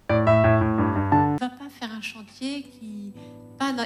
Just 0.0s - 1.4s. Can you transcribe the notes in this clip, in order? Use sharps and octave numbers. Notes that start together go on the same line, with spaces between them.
A2 D5
A2 E5
A2
A2
G2
G2
D3 A5